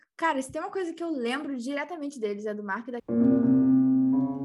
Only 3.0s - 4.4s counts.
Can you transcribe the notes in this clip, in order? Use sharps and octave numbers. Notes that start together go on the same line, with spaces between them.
A#2
C3
A#2
C3
C#3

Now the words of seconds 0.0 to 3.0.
Cara, se tem uma coisa que eu lembro diretamente deles, é do Marco e da